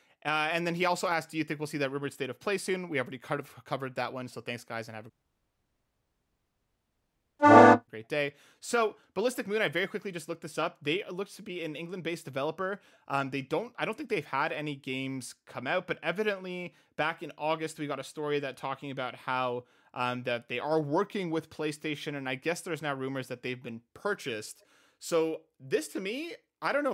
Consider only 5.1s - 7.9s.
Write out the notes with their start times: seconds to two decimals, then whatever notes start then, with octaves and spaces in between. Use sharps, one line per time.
7.42 D4
7.46 A2
7.50 A#3
7.54 B3